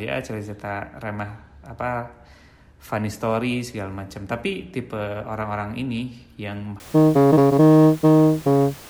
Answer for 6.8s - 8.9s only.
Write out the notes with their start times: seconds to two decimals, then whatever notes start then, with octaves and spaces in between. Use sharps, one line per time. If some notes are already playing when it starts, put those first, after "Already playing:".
6.94 D#3
7.15 C#3
7.32 D#3
7.37 C#3
7.51 C#3
7.59 D#3
8.03 D#3
8.46 C#3